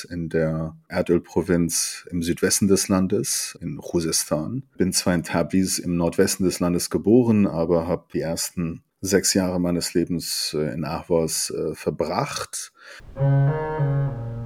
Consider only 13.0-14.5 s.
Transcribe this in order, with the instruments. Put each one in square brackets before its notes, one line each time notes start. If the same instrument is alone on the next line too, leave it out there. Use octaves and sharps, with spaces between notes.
[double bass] C#3
D#3
C#3
A#2